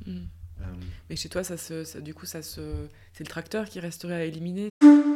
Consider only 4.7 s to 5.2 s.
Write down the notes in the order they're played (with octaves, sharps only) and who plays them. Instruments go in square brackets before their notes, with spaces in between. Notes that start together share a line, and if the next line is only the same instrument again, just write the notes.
[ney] D4